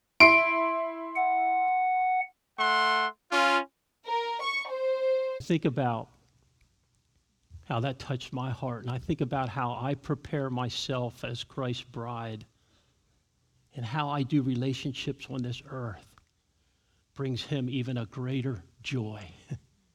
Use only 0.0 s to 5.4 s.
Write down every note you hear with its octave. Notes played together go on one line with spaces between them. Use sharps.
E4 C6 C7 D7
F#5
A3 F#5 C6
C#4 F4
A#4
C#6
C5